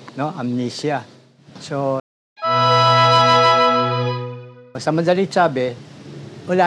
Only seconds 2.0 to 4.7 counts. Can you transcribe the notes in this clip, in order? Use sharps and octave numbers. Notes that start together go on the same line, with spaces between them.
B2 B4 E5 G#5 B5 D#6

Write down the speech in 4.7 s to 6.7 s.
sa madalit sabi, wala